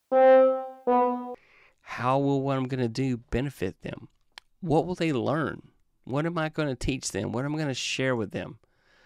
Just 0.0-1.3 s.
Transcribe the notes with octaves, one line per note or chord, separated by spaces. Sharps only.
C4
B3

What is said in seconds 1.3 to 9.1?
How will what I'm going to do benefit them? What will they learn? What am I going to teach them? What am I going to share with them?